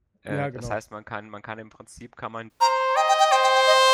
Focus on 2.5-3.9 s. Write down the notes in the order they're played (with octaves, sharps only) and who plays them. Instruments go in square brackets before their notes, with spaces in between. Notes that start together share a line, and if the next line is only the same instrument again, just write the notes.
[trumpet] C5 [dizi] A#5
[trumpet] D#5 [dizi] G5
[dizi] G5
G5
[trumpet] C5 [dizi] G5
[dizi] G5
G5
D#5